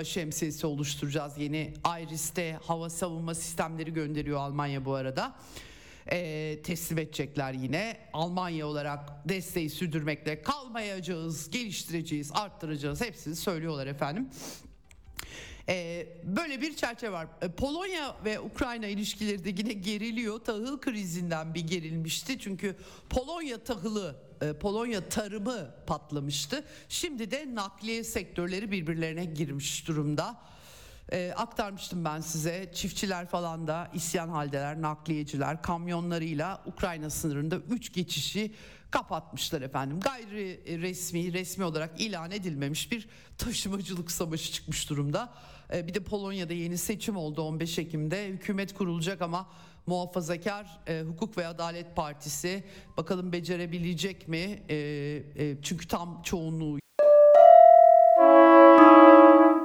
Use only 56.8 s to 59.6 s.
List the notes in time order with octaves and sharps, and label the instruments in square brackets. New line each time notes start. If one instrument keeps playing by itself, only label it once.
[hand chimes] D5
E5 F5
[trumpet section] C#4 E4 C#5
[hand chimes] D#4 D#6